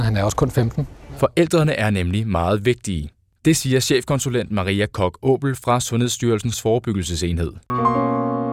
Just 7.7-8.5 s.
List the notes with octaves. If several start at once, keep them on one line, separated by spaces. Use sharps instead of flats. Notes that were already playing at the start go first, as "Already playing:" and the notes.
Already playing: B2 C#6
A#3
C6
C#4